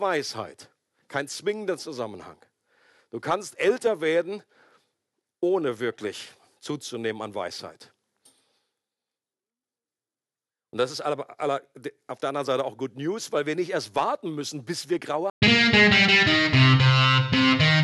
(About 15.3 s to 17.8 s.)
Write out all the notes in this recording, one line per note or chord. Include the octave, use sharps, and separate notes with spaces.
G#3
A#3
G#3
G3
G3
D#3
C3
C3
C3
D#3